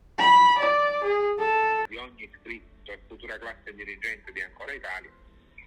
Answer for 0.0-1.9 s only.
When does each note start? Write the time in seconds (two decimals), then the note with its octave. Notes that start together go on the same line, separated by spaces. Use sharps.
0.19 B5
0.58 D5
1.04 G#4
1.39 A4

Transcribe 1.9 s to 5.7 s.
di ogni iscritto e futura classe dirigente di Ancora Italia,